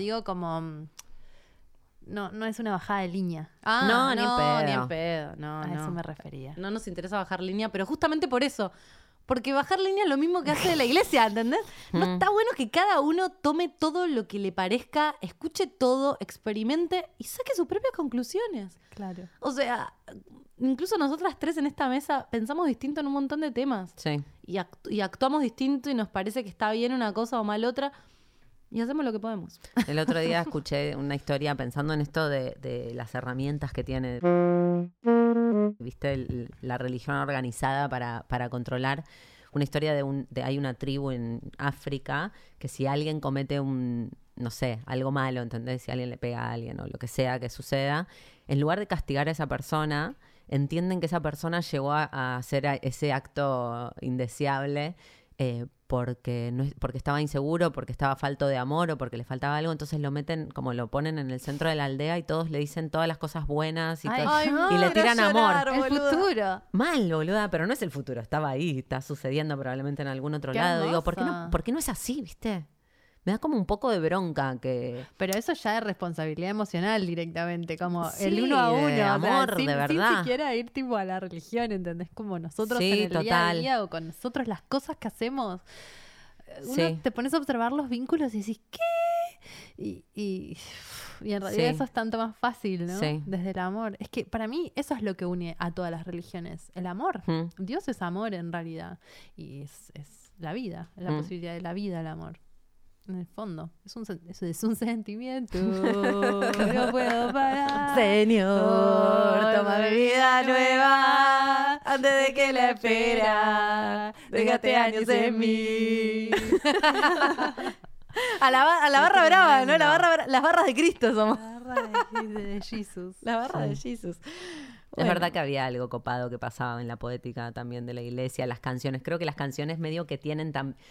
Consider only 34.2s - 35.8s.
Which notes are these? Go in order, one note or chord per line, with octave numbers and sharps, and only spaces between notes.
F3
A#3
A#3
G#3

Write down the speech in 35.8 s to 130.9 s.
viste, el- la religión organizada para, para controlar. Una historia de un, de hay una tribu en África que si alguien comete un, no sé, algo malo, ¿entendés? Si alguien le pega a alguien o lo que sea que suceda, en lugar de castigar a esa persona, entienden que esa persona llegó a, hacer ese acto indeseable eh, porque, no, es- porque estaba inseguro, porque estaba falto de amor o porque le faltaba algo, entonces lo meten, como lo ponen en el centro de la aldea y todos le dicen todas las cosas buenas y, Ay, todo- ay, y le tiran llorar, amor. El futuro. Mal, boluda, pero no es el futuro, estaba ahí, está sucediendo probablemente en algún otro Qué lado. Digo, ¿por qué, no. ¿por qué no es así, viste? Me da como un poco de bronca que... Pero eso ya es responsabilidad emocional directamente, como Sí, el uno a uno. de o sea, amor, sin, de sin verdad. siquiera ir tipo a la religión, ¿entendés? Como nosotros Sí, en el día a día o con nosotros las cosas que hacemos. Uno Sí. te pones a observar los vínculos y decís, ¿qué? Y, y, y en realidad eso es tanto más fácil, ¿no? Sí. Desde el amor. Es que para mí eso es lo que une a todas las religiones, el amor. Mm. Dios es amor en realidad. Y es, es la vida, la Mm. posibilidad de la vida, el amor. En el fondo, es un, es un sentimiento. no puedo parar. Señor, toma mi vida nueva antes de que la espera. Déjate años en mí. A la, a la barra brava, ¿no? La barra, las barras de Cristo somos. de Jesus. La barra de Es verdad que había algo copado que pasaba en la poética también de la iglesia, las canciones. Creo que las canciones medio que tienen tam-